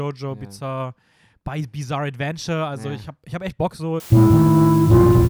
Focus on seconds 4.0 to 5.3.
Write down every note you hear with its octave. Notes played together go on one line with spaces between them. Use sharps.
A#2 G#3 E4
A2 D#3
A#1 F#2 B2 F4
D#1 A#1 B2